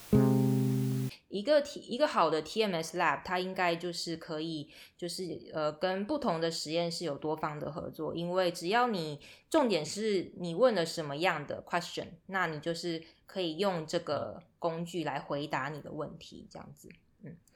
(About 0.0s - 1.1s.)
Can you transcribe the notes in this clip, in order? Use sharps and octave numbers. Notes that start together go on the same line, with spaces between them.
C3 G#3